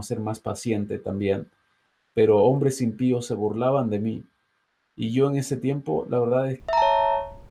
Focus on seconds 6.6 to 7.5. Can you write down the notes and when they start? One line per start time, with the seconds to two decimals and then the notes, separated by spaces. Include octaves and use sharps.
6.69 E5
6.73 A#5
6.77 A5
6.82 C#5